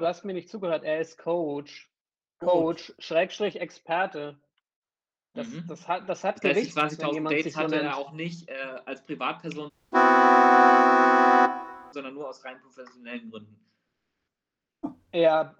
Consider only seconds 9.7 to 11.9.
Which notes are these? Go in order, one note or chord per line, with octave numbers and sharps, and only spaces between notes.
B3 C4 E4 F#4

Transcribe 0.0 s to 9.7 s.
du hast mir nicht zugehört. Er ist Coach. Coach, Schrägstrich Experte. Das, mhm. das, hat, das hat Die 20.000 Dates hatte er auch nicht äh, als Privatperson,